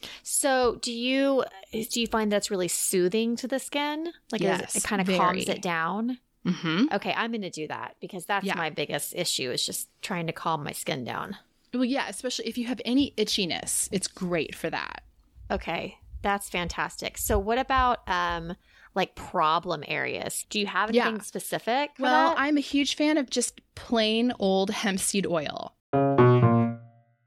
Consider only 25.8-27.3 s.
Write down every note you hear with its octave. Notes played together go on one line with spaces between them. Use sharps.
C#3
B2
A#2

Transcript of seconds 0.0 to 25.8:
So, do you do you find that's really soothing to the skin? Like, Yes, it kind of calms it down. Mm-hmm. Okay, I'm going to do that because that's Yeah. my biggest issue is just trying to calm my skin down. Well, yeah, especially if you have any itchiness, it's great for that. Okay, that's fantastic. So, what about um like problem areas? Do you have Yeah. anything specific? for Well, that? I'm a huge fan of just plain old hemp seed oil.